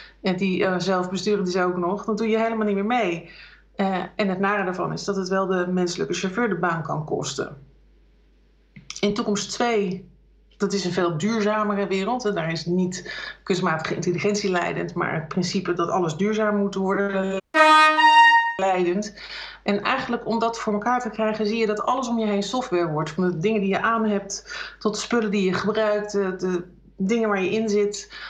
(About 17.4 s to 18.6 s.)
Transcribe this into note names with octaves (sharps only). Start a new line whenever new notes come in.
D#4
A#5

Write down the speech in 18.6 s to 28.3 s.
leidend. En eigenlijk om dat voor elkaar te krijgen, zie je dat alles om je heen software wordt. Van de dingen die je aan hebt, tot de spullen die je gebruikt, de, dingen waar je in zit,